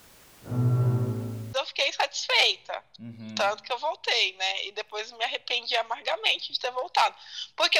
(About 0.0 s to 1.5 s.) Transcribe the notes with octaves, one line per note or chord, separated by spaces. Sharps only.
A1 B2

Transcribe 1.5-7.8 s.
eu fiquei satisfeita. Uhum. Tanto que eu voltei, né? E depois me arrependi amargamente de ter voltado. Porque